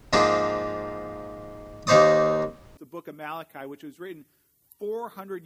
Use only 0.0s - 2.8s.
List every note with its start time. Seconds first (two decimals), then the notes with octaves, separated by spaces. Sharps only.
0.13 G#2 F3 A#3 D4 F4 G#4
1.87 D#2 A#3 D#4 C5 D5 D#6